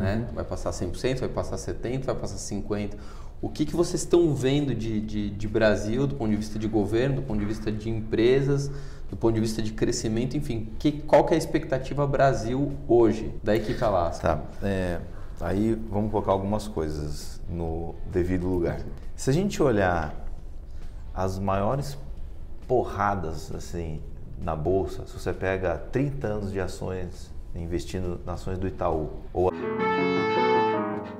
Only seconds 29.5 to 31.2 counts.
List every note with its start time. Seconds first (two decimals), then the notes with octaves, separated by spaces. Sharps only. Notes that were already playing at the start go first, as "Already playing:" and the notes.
Already playing: E2
29.60 B2 A3
29.79 F#2 A4
29.98 C#3 F#3
30.16 A2
30.35 F#3 B3
30.55 A2
30.73 G#3 D#4
30.93 F#1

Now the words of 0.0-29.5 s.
Né? Vai passar 100%, vai passar 70%, vai passar 50%. O que, que vocês estão vendo de, de, de Brasil, do ponto de vista de governo, do ponto de vista de empresas, do ponto de vista de crescimento, enfim, que, qual que é a expectativa Brasil hoje da equipe Alaska? Tá, é, aí vamos colocar algumas coisas no devido lugar. Se a gente olhar as maiores porradas assim na bolsa, se você pega 30 anos de ações investindo nas ações do Itaú ou